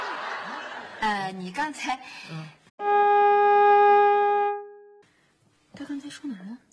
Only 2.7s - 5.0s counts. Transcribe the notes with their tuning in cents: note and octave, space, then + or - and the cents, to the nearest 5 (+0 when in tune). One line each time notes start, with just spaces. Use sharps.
G#4 -25